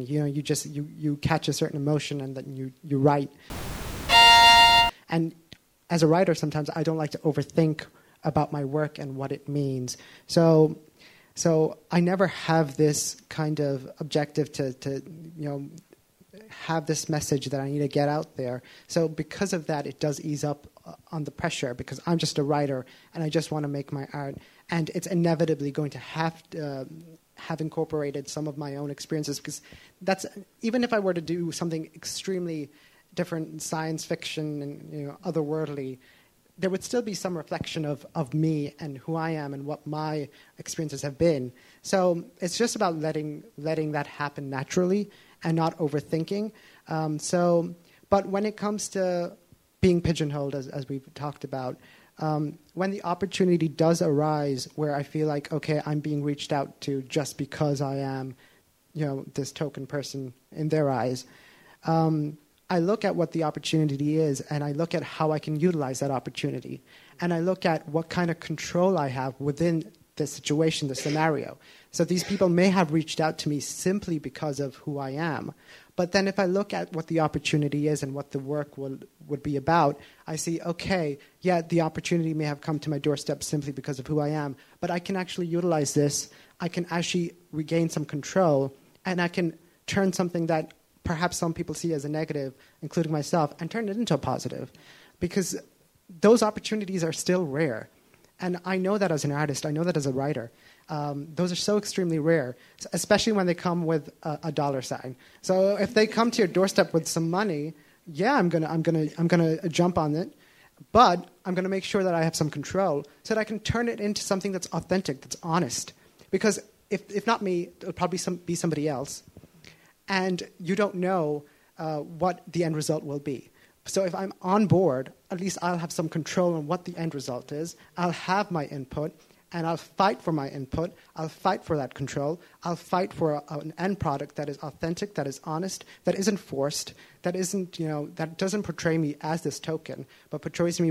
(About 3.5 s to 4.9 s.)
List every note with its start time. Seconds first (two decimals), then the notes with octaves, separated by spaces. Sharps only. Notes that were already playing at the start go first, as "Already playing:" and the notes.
4.09 F5 A#5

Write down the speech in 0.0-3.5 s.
You know, you just you you catch a certain emotion and then you you write.